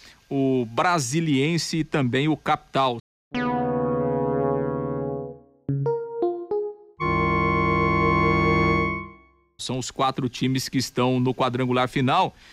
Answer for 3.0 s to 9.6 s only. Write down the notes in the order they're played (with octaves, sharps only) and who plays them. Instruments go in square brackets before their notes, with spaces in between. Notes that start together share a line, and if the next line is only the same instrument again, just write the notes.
[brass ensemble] D#2 C#3 [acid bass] B3
[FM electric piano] C#3
A#4
F4
G#4
[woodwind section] C2 F#2 D#3 F4 C6 C#6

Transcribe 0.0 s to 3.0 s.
o Brasiliense e também o Capital.